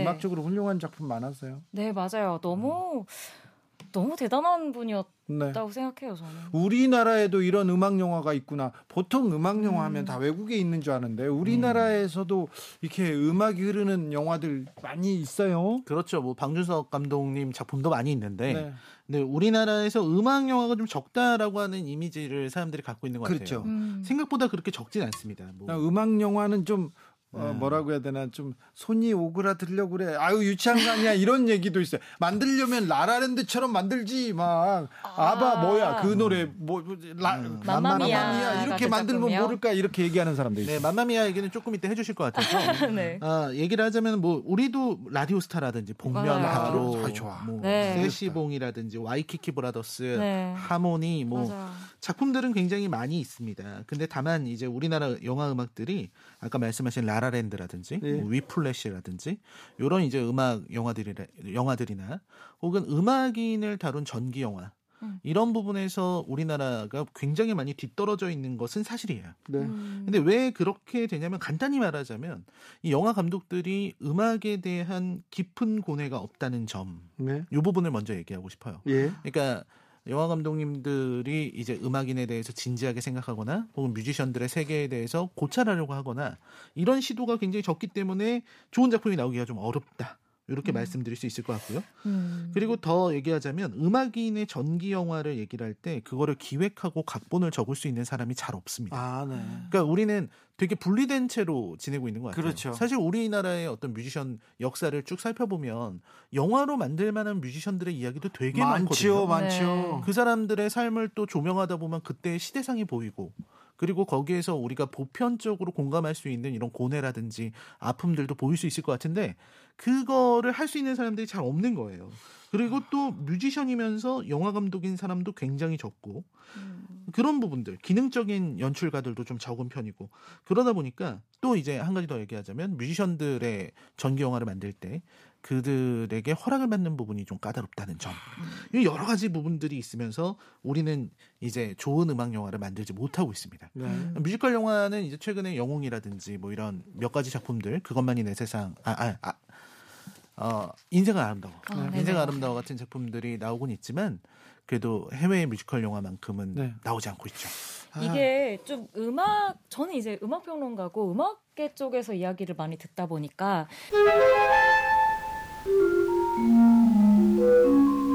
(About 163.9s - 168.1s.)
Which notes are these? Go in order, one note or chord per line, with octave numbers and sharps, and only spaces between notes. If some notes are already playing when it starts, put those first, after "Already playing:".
G#4
E5
C5
G#5
A5
G4
F4
A#5
A#3
A5
G#3
G#3
F4
B4
C#4
C6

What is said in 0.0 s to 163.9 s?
음악적으로 훌륭한 작품 많았어요. 네, 맞아요. 너무 너무 대단한 분이었다고 네. 생각해요, 저는. 우리나라에도 이런 음악 영화가 있구나. 보통 음악 영화 하면 다 외국에 있는 줄 아는데 우리나라에서도 이렇게 음악이 흐르는 영화들 많이 있어요. 그렇죠. 뭐 방준석 감독님 작품도 많이 있는데, 네. 근데 우리나라에서 음악 영화가 좀 적다라고 하는 이미지를 사람들이 갖고 있는 것 그렇죠. 같아요. 음. 생각보다 그렇게 적진 않습니다. 뭐나 음악 영화는 좀 어, 뭐라고 해야 되나 좀 손이 오그라들려고 그래. 아유 유치한 거 아니야 이런 얘기도 있어요. 만들려면 라라랜드처럼 만들지 막 아 바 뭐야 그 노래 뭐 라, 맘마미아가 맘마미아 이렇게 그 만들면 작품이요? 모를까 이렇게 얘기하는 사람도 있어요. 네, 맘마미아 얘기는 조금 이따 해주실 것 같아서. 네. 아, 얘기를 하자면 뭐 우리도 라디오 스타라든지 복면 맞아요. 가로, 아, 좋아. 뭐 네. 세시봉이라든지 와이키키 브라더스, 네. 하모니 뭐 맞아요. 작품들은 굉장히 많이 있습니다. 근데 다만 이제 우리나라 영화 음악들이 아까 말씀하신 라라랜드라든지 네. 뭐 위플래시라든지 요런 이제 음악 영화들이 영화들이나 혹은 음악인을 다룬 전기 영화 음. 이런 부분에서 우리나라가 굉장히 많이 뒤떨어져 있는 것은 사실이에요. 네. 음. 근데 왜 그렇게 되냐면 간단히 말하자면 이 영화 감독들이 음악에 대한 깊은 고뇌가 없다는 점. 네. 이 부분을 먼저 얘기하고 싶어요. 예. 그러니까 영화 감독님들이 이제 음악인에 대해서 진지하게 생각하거나 혹은 뮤지션들의 세계에 대해서 고찰하려고 하거나 이런 시도가 굉장히 적기 때문에 좋은 작품이 나오기가 좀 어렵다. 이렇게 말씀드릴 수 있을 것 같고요. 음. 그리고 더 얘기하자면 음악인의 전기 영화를 얘기를 할 때 그거를 기획하고 각본을 적을 수 있는 사람이 잘 없습니다. 아, 네. 그러니까 우리는 되게 분리된 채로 지내고 있는 것 같아요. 그렇죠. 사실 우리나라의 어떤 뮤지션 역사를 쭉 살펴보면 영화로 만들 만한 뮤지션들의 이야기도 되게 많지요, 많거든요. 많지요. 그 사람들의 삶을 또 조명하다 보면 그때의 시대상이 보이고 그리고 거기에서 우리가 보편적으로 공감할 수 있는 이런 고뇌라든지 아픔들도 보일 수 있을 것 같은데 그거를 할 수 있는 사람들이 잘 없는 거예요. 그리고 또 뮤지션이면서 영화 감독인 사람도 굉장히 적고 그런 부분들 기능적인 연출가들도 좀 적은 편이고 그러다 보니까 또 이제 한 가지 더 얘기하자면 뮤지션들의 전기 영화를 만들 때 그들에게 허락을 받는 부분이 좀 까다롭다는 점. 이 여러 가지 부분들이 있으면서 우리는 이제 좋은 음악 영화를 만들지 못하고 있습니다. 네. 뮤지컬 영화는 이제 최근에 영웅이라든지 뭐 이런 몇 가지 작품들 그것만이 내 세상 아, 아, 아 어, 인생은 아름다워. 아, 네네. 인생 아름다워 같은 작품들이 나오곤 있지만 그래도 해외 뮤지컬 영화만큼은 네. 나오지 않고 있죠. 이게 좀 음악 저는 이제 음악 평론가고 음악계 쪽에서 이야기를 많이 듣다 보니까